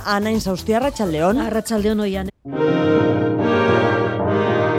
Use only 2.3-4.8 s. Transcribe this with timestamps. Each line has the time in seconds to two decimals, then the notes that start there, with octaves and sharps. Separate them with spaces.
2.45 C#3
2.53 C3 D#3 C4 D#4 A#4
2.67 C#3 F3
2.81 G#2 C3
2.96 G2 A#2
3.10 A#2
3.17 G#2
3.39 G2 A#3 D#4 G4 A#4 C#5
3.53 G#2
3.68 G2 A#2
3.81 G2
4.03 G2
4.19 G2
4.24 G#2 D#3 G#3 D#4 G4
4.46 G2 A#2